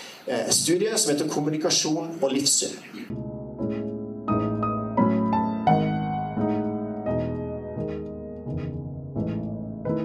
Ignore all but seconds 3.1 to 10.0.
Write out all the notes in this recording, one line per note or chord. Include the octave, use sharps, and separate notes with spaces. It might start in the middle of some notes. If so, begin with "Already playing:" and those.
Already playing: C#2 B2 A3 E4
A2 G#3 C#4 E4
A1 A2 G#3 D#4 D#6
D#6
A2 F#3 A3 C#4 B5
A5
G#1 G#2 D#3 F#5
A2 G#3 D#4
E2 B2 G#3 D#4 D#5
D#2 D#3 G#3
F#1 E2 D#3
A1 G#2 E3 A3
D#3 A3 E4 B4